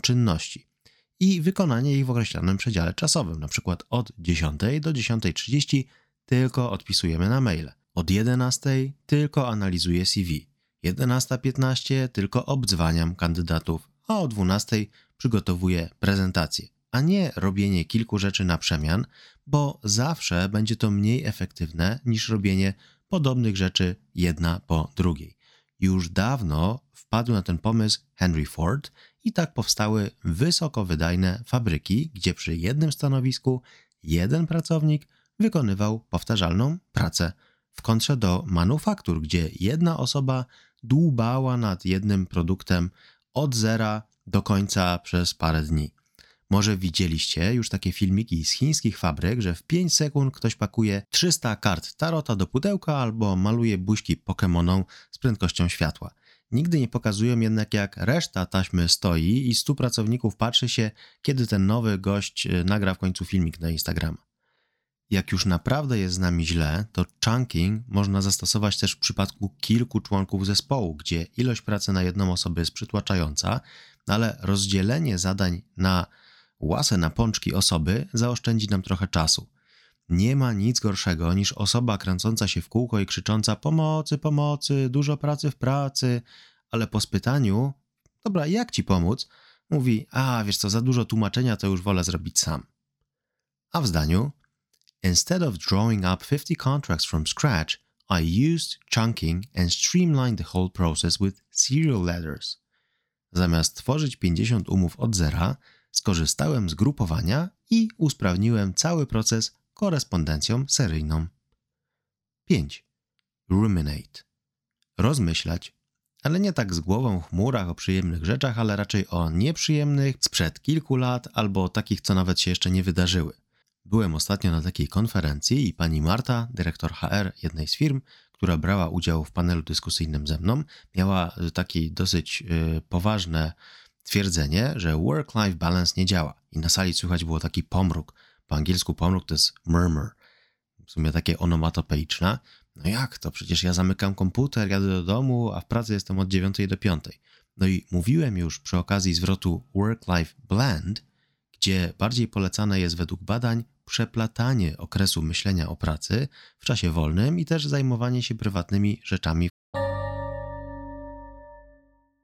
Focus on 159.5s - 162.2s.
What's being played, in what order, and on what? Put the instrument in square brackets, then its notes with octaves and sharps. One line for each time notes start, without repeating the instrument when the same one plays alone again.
[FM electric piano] G1 C#4 D5 A#5 A6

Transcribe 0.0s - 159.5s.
czynności i wykonanie ich w określonym przedziale czasowym, np. od 10 do 10.30 tylko odpisujemy na maile, od 11 tylko analizuję CV, 11.15 tylko obdzwaniam kandydatów a o 12 przygotowuję prezentację, a nie robienie kilku rzeczy na przemian, bo zawsze będzie to mniej efektywne niż robienie podobnych rzeczy jedna po drugiej. Już dawno wpadł na ten pomysł Henry Ford i tak powstały wysokowydajne fabryki, gdzie przy jednym stanowisku jeden pracownik wykonywał powtarzalną pracę, w kontrze do manufaktur, gdzie jedna osoba dłubała nad jednym produktem od zera do końca przez parę dni. Może widzieliście już takie filmiki z chińskich fabryk, że w 5 sekund ktoś pakuje 300 kart tarota do pudełka albo maluje buźki Pokémoną z prędkością światła. Nigdy nie pokazują jednak, jak reszta taśmy stoi i stu pracowników patrzy się, kiedy ten nowy gość nagra w końcu filmik na Instagram. Jak już naprawdę jest z nami źle, to chunking można zastosować też w przypadku kilku członków zespołu, gdzie ilość pracy na jedną osobę jest przytłaczająca, ale rozdzielenie zadań na łasę na pączki osoby zaoszczędzi nam trochę czasu. Nie ma nic gorszego niż osoba kręcąca się w kółko i krzycząca pomocy, pomocy, dużo pracy w pracy, ale po spytaniu, dobra, jak ci pomóc? Mówi, a wiesz co, za dużo tłumaczenia to już wolę zrobić sam. A w zdaniu, instead of drawing up 50 contracts from scratch, I used chunking and streamlined the whole process with serial letters. Zamiast tworzyć 50 umów od zera, skorzystałem z grupowania i usprawniłem cały proces korespondencją seryjną. 5. Ruminate. Rozmyślać, ale nie tak z głową w chmurach o przyjemnych rzeczach, ale raczej o nieprzyjemnych sprzed kilku lat albo takich, co nawet się jeszcze nie wydarzyły. Byłem ostatnio na takiej konferencji i pani Marta, dyrektor HR jednej z firm, która brała udział w panelu dyskusyjnym ze mną, miała takie dosyć yy, poważne twierdzenie, że work-life balance nie działa. I na sali słychać było taki pomruk. Po angielsku pomruk to jest murmur. W sumie takie onomatopeiczne. No jak to? Przecież ja zamykam komputer, jadę do domu, a w pracy jestem od 9 do 5. No i mówiłem już przy okazji zwrotu work-life blend, gdzie bardziej polecane jest według badań przeplatanie okresu myślenia o pracy w czasie wolnym i też zajmowanie się prywatnymi rzeczami